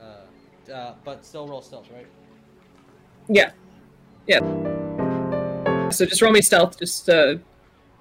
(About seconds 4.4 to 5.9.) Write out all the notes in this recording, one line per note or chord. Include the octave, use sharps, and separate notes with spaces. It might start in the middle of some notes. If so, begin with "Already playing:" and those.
Already playing: G2 E3 G3 A#3 E5
D5
C3 F3 G#3 C4 D#5
D5
C3 F3 A3 C#5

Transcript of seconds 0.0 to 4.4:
Uh, uh, but still roll stealth, right? Yeah, yeah.